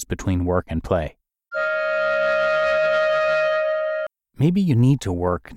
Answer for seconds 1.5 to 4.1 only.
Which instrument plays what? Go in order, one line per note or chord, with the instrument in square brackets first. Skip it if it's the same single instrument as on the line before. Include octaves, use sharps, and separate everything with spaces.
[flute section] C#5 D#5 F6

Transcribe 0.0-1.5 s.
between work and play.